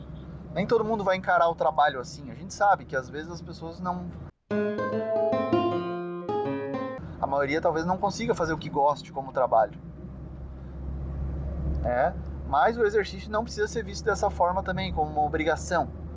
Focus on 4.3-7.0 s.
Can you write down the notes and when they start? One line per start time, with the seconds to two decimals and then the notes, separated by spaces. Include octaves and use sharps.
4.51 G#3
4.78 C5
4.92 A3
5.16 G#4
5.32 C4
5.52 F4
5.71 F3
6.29 G#4
6.45 C#3
6.74 C4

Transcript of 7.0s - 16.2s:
A maioria talvez não consiga fazer o que goste como trabalho. É, mas o exercício não precisa ser visto dessa forma também, como uma obrigação.